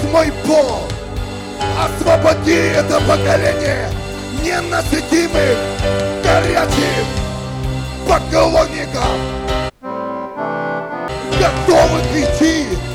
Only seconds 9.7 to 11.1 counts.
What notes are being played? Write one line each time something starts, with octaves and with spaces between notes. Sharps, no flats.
A2 G3 C4
C3 E3 A3 D4
C3 F3 B3 D4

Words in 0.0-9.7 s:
мой Бог. Освободи это поколение ненасытимых, горячих, поклонников,